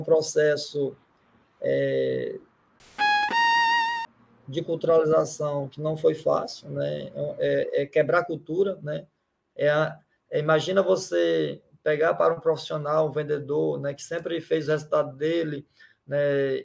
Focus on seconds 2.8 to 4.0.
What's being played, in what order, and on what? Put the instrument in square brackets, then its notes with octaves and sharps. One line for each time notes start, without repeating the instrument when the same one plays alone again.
[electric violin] G#5
A#5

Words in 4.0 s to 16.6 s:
de culturalização que não foi fácil, né? É, é quebrar cultura, né? É, a, é, imagina você pegar para um profissional, um vendedor, né, que sempre fez o resultado dele, né,